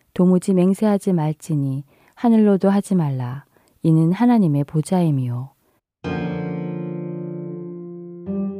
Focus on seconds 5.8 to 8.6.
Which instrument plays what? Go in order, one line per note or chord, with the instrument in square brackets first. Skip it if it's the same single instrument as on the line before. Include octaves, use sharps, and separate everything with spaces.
[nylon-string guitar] D3 A#3 C#4 [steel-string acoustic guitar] F3
[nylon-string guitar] G3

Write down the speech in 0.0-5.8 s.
도무지 맹세하지 말지니 하늘로도 하지 말라 이는 하나님의 보좌임이요